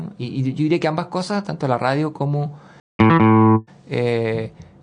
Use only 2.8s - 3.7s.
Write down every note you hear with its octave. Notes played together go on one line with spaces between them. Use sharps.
A2
E3
A2